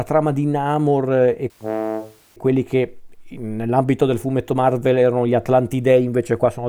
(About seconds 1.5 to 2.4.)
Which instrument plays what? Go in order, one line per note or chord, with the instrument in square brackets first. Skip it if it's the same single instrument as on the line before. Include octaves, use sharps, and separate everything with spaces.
[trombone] A2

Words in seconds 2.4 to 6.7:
quelli che nell'ambito del fumetto Marvel erano gli Atlantidei, invece qua sono